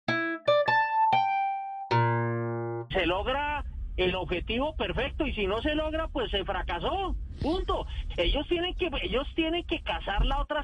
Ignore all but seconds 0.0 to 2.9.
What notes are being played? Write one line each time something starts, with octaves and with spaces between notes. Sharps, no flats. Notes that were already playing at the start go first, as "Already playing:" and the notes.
E4
D5
A5
G5
A#2